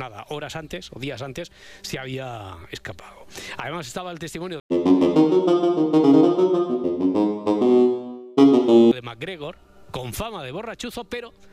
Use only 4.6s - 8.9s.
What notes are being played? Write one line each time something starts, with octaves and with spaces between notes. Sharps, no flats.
F2
F#2
F2
D#3
F#3
F3
F3
D#3
D#3
C#3
D#3
F3
F#3
F3
B2
F2
F#2
G#2
G#2
B2
C#3
B2
A#2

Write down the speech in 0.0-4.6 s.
nada, horas antes o días antes se había escapado. Además estaba el testimonio